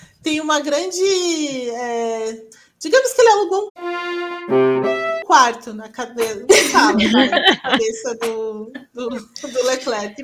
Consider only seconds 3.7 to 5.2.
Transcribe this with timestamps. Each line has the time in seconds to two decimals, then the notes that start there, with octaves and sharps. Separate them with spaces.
3.82 F4
4.49 C3
4.84 E5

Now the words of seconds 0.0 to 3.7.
tem uma grande. É Digamos que ele alugou